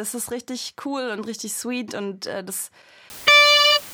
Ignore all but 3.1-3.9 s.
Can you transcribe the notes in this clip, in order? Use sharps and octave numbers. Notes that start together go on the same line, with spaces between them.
D5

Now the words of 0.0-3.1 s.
Das ist richtig cool und richtig sweet und äh, das